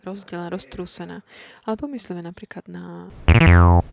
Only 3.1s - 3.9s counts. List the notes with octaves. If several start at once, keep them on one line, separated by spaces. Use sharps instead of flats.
E2
A#2
E3
F2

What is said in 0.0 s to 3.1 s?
rozdelená, roztrúsená. Ale pomyslíme napríklad na